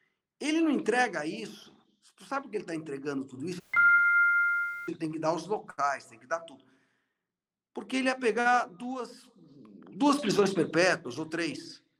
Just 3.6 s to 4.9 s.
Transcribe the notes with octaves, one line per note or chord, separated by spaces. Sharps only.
F6 C7